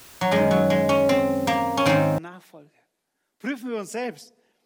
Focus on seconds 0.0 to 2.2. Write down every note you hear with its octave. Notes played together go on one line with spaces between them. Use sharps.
F#3
F#2 D#3 G#3
F#3
G#3
C#4
C4
A#3
C#4
G#2 D#3 C4